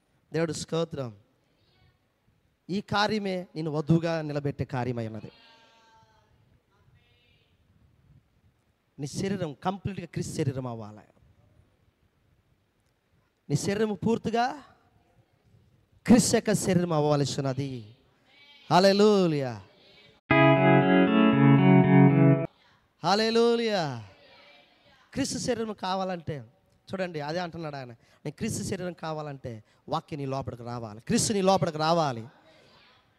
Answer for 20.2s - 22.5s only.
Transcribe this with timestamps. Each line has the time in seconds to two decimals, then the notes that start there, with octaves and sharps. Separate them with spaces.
20.31 C#3 E4 G#4
20.56 F#3
20.82 C#4
21.07 A3
21.33 C#3
21.58 F#3
21.84 C#3
22.10 E3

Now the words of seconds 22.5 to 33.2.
హాలేలూలియా. క్రిస్తు శరీరం కావాలంటే చూడండి అదే అంటున్నాడు ఆయన. నేను క్రీస్తు శరీరం కావాలంటే వాక్య నీ లోపలికి రావాలి. క్రీస్తు నీ లోపలికి రావాలి.